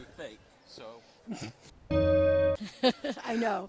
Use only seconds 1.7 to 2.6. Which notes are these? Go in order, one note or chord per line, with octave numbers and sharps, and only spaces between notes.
F2 D#3 D#4 C#5